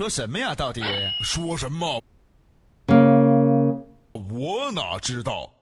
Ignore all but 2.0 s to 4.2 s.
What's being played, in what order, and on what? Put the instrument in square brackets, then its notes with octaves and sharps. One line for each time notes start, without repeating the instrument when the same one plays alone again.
[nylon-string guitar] C#3 A#3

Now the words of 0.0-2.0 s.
说什么呀？到底说什么？